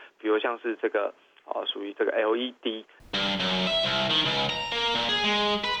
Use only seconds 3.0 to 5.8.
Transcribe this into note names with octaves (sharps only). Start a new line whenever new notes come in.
G2
F#2
E5
C2
D#3
C#2
A#5
A#3
A#2
G#4
G#3
B4